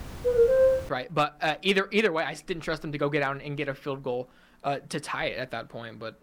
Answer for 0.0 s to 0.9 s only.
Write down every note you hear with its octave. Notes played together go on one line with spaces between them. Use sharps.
B4
A#4
C5